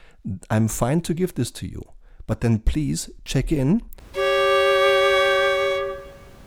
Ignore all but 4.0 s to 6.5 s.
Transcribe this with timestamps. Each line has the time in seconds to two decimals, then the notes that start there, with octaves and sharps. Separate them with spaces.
4.16 G4 C#5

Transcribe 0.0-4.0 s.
I'm fine to give this to you, but then please check in